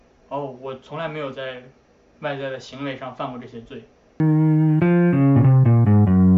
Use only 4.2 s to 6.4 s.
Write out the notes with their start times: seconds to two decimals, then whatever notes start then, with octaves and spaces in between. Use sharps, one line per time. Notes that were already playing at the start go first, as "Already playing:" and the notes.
Already playing: D#3
4.82 F3
5.13 C#3
5.36 A#2
5.44 C3
5.66 A#2
5.87 G#2
6.07 F#2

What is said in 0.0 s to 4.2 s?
哦，我从来没有在外在的行为上犯过这些罪，